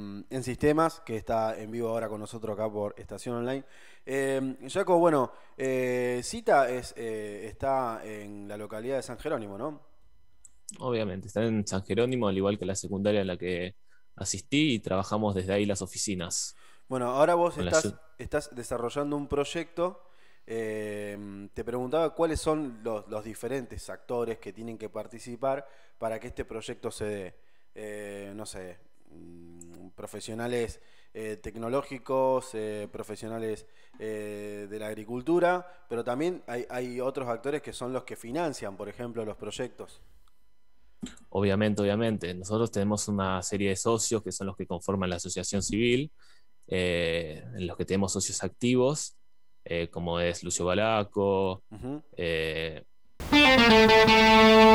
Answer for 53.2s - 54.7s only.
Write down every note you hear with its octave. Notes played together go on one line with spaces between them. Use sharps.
D4
C4
A#3
A3
A3
A3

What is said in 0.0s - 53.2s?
mm, En Sistemas, que está en vivo ahora con nosotros acá por Estación Online. Eh, Jaco, bueno, Cita es, está en la localidad de San Jerónimo, ¿no? Obviamente, está en San Jerónimo, al igual que la secundaria en la que asistí y trabajamos desde ahí las oficinas. Bueno, ahora vos la estás desarrollando un proyecto. Eh, te preguntaba cuáles son los, diferentes actores que tienen que participar para que este proyecto se dé. Eh, no sé, mm, profesionales eh, tecnológicos, profesionales de la agricultura, pero también hay, hay otros actores que son los que financian, por ejemplo, los proyectos. Obviamente, obviamente. Nosotros tenemos una serie de socios que son los que conforman la asociación civil, en los que tenemos socios activos, eh, como es Lucio Balaco, eh,